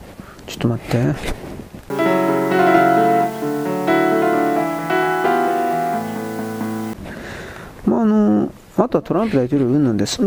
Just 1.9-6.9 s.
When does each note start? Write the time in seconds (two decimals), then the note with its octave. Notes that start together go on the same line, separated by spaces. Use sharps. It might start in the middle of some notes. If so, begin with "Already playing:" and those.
Already playing: C#3 G3
1.99 E4
2.06 F#3
2.28 C#3
2.51 F#3 F#4
2.59 F4
2.67 E4
2.74 C#3 F4
2.97 A3
3.20 A3
3.42 D3
3.65 F#3
3.87 D3 E4 F#4
4.11 A3
4.22 F4
4.33 D4
4.56 E3 E4
4.78 E3
4.90 E4 F#4
5.02 E3
5.24 B3 F4 G4
5.47 B3
5.70 E3
5.93 A2
6.16 A2
6.39 A2
6.61 A2